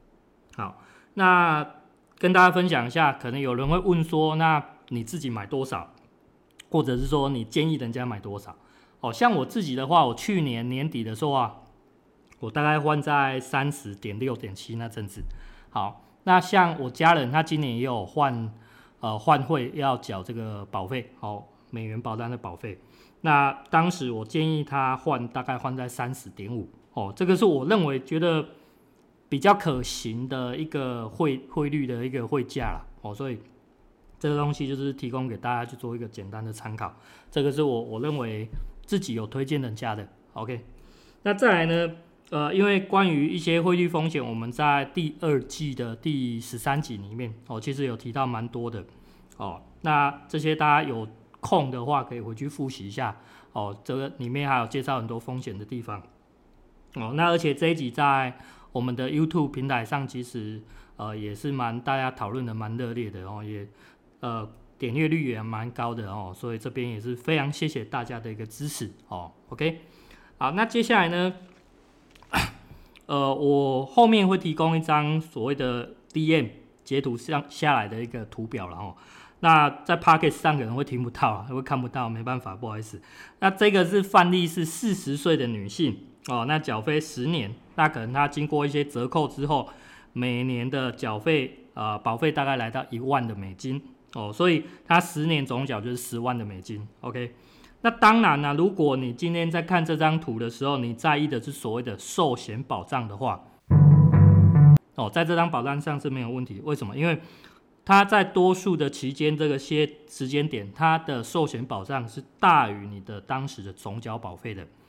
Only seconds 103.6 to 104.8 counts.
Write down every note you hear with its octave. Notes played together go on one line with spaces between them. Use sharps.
G2 D3 E3
E3
G2 D3 E3
D3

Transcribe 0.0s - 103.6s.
好，那跟大家分享一下，可能有人会问说，那你自己买多少，或者是说你建议人家买多少？哦，像我自己的话，我去年年底的时候啊，我大概换在三十点六点七那阵子。好，那像我家人，他今年也有换，呃，换汇要缴这个保费，好，美元保单的保费。那当时我建议他换，大概换在三十点五。哦，这个是我认为觉得比较可行的一个汇汇率的一个汇价了。哦，所以这个东西就是提供给大家去做一个简单的参考。这个是我我认为自己有推荐人家的。OK，那再来呢？呃，因为关于一些汇率风险，我们在第二季的第十三集里面哦，其实有提到蛮多的。哦，那这些大家有空的话可以回去复习一下。哦，这个里面还有介绍很多风险的地方。哦，那而且这一集在 我们的 YouTube 平台上，其实 呃也是蛮大家讨论的蛮热烈的哦，也呃点阅率也蛮高的哦，所以这边也是非常谢谢大家的一个支持哦。OK，好，那接下来呢，呃，我后面会提供一张所谓的 DM 截图上下来的一个图表了哦。那在 Podcast 上可能会听不到，会看不到，没办法，不好意思。那这个是范例，是四十岁的女性。哦，那缴费十年，那可能她经过一些折扣之后，每年的缴费呃保费大概来到一万的美金哦，所以她十年总缴就是十万的美金。OK，那当然呢，如果你今天在看这张图的时候，你在意的是所谓的寿险保障的话，